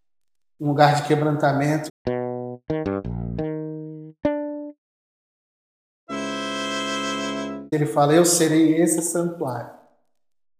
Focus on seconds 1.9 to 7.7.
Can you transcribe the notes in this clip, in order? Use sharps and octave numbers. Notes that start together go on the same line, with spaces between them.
B2
D#3
G2
A#1
D#3
D4
C#2 E4 C5 E5